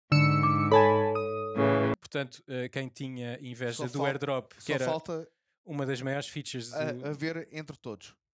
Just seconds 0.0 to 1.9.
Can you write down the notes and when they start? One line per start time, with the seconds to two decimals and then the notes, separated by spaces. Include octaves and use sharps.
0.12 G#2 D3 E6 C#7
0.43 D6
0.72 A4 C#5 G#5 A5 B5
1.15 D#6
1.56 A2 C#3 E3